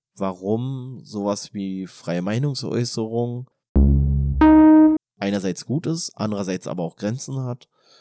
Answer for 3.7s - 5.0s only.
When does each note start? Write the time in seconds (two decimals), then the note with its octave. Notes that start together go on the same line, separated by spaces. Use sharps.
3.76 C#2
4.41 D#4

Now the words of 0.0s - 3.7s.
warum sowas wie freie Meinungsäußerung